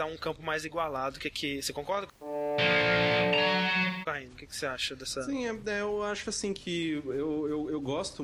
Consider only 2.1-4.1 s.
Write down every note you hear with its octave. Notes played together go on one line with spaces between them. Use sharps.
D3
F3 A#3
F#3 A#5